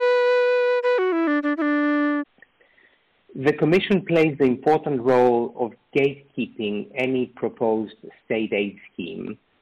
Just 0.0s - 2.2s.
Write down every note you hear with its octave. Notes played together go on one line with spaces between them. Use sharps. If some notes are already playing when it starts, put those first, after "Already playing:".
Already playing: B4
B4
F#4
E4
D4
D4
E4
D4